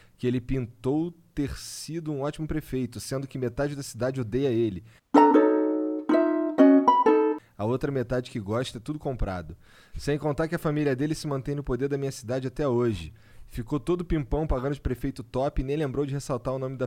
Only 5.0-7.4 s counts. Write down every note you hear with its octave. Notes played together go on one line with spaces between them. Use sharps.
D4 A4 D#5 A#5
D#4 F#4 A4 C#5
D#4 F4 E5
C#4 F#4 D#5
B5
D#4 A4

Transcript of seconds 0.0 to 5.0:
que ele pintou ter sido um ótimo prefeito, sendo que metade da cidade odeia ele,